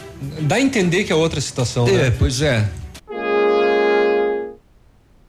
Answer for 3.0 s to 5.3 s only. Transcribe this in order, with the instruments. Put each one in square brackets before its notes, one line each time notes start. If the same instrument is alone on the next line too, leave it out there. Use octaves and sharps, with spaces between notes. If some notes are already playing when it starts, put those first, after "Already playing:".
[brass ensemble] G#3 A#3 C#4 F4 G#4